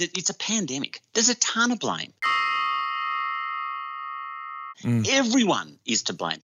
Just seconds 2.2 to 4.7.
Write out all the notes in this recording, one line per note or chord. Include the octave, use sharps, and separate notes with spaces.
C#6 D#6 E6 A#6 C7